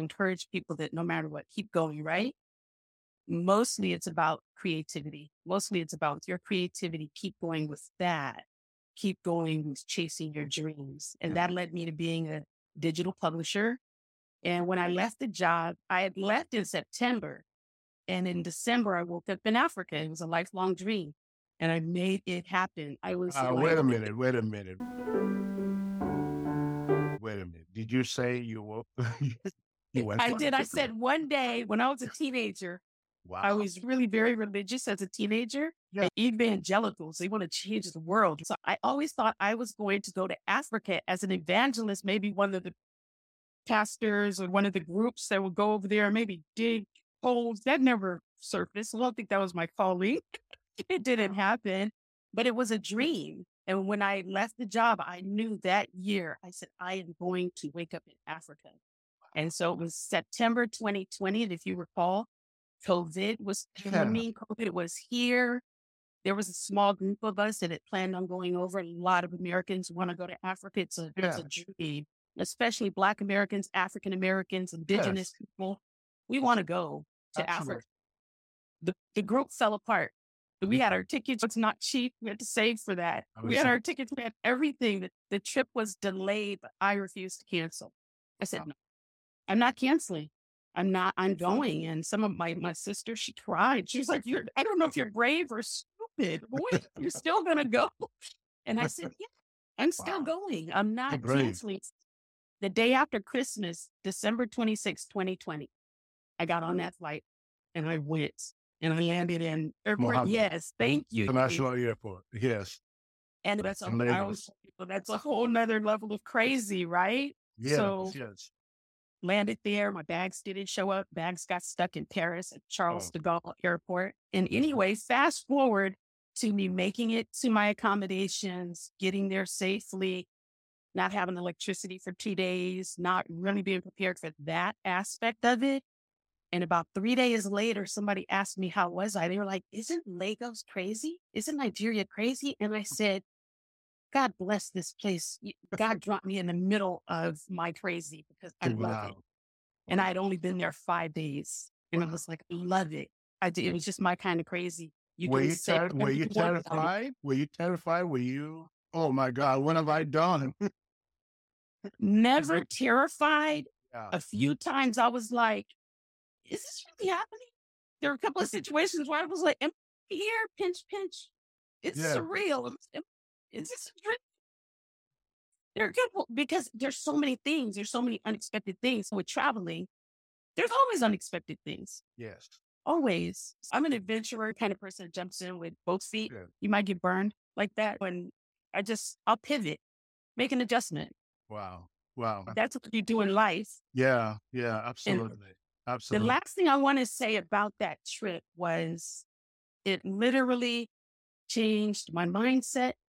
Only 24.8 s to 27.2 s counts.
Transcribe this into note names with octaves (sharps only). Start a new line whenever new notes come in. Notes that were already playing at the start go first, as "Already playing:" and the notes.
Already playing: B3
B4
A4
G3 G4
G3
D2 F#4
D3
D3 G4